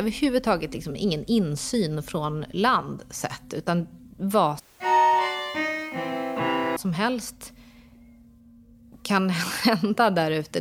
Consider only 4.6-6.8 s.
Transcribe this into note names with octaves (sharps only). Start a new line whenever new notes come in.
F#4 D#5 A5 A#5
D5 C6
D#4
E3 C4
C3 E3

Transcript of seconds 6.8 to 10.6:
som helst kan hända där ute.